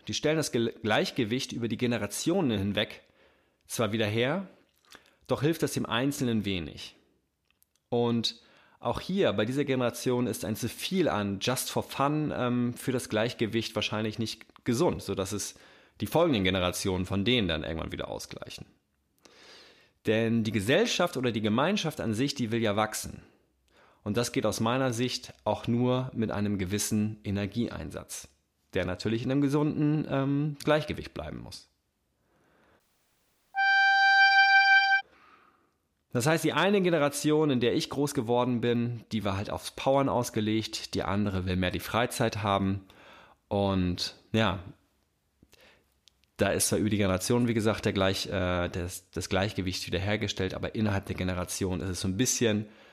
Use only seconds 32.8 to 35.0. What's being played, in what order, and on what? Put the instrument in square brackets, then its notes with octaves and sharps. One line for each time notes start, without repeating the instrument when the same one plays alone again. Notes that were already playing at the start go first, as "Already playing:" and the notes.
[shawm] G5